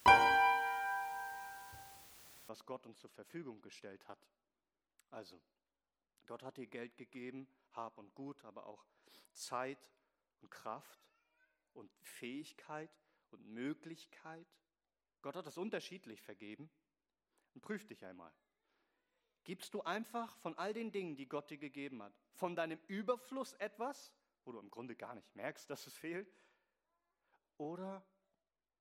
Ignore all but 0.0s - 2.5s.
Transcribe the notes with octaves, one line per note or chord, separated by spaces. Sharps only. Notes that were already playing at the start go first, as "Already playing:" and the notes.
A#4 G5 B5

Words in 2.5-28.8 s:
was Gott uns zur Verfügung gestellt hat. Also, Gott hat dir Geld gegeben, Hab und Gut, aber auch Zeit und Kraft und Fähigkeit und Möglichkeit. Gott hat das unterschiedlich vergeben. Und prüf dich einmal. Gibst du einfach von all den Dingen, die Gott dir gegeben hat, von deinem Überfluss etwas, wo du im Grunde gar nicht merkst, dass es fehlt? Oder